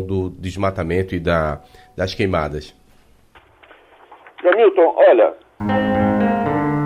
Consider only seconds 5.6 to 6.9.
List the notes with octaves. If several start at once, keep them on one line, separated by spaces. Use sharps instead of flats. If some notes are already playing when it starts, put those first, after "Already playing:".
Already playing: G#2
C4
G#2
A#3
D3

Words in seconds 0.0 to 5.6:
do desmatamento e da, das queimadas? Jamilton, olha,